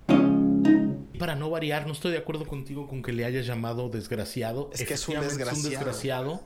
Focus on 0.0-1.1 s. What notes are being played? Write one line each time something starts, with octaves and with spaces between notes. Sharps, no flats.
C#2 C#3 F3 C#4 D#5
D#4